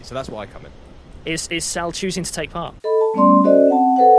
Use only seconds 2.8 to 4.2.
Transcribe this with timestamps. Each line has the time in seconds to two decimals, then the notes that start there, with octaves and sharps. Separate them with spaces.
2.84 A4 D#5 B5
3.01 A5
3.14 G3 A3 B3 C#4 D5 C6
3.44 C#4 F#4 A4 C5 D5 D#5
3.68 C4 F#5 A5
3.96 A4 B4 C5 F#5